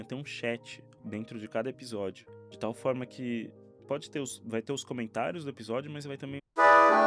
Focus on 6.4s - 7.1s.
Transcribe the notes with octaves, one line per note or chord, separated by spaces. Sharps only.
E4 G#4 B4 D5
A3 D4 G4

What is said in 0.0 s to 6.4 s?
ter um chat dentro de cada episódio, de tal forma que pode ter os, vai ter os comentários do episódio, mas vai também